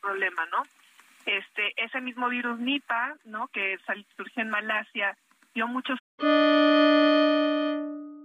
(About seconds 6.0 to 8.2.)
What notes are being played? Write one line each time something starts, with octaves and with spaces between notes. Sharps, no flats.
D4 D#5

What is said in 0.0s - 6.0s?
problema, ¿no? Este, ese mismo virus Nipah, ¿no? Que surgió en Malasia, dio muchos